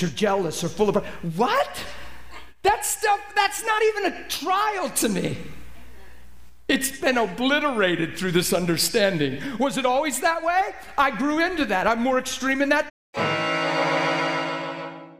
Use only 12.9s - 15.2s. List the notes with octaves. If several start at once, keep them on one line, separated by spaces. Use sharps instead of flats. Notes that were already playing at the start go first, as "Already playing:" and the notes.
D#3 E3 C#4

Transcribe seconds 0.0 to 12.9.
or jealous or full of what? That stuff, that's not even a trial to me. It's been obliterated through this understanding. Was it always that way? I grew into that. I'm more extreme in that